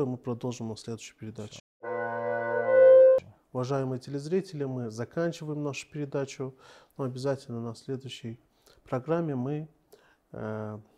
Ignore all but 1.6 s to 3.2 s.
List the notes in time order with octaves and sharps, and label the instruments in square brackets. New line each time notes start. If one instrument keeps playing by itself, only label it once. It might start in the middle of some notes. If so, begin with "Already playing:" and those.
[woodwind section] A#2 B4
[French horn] C5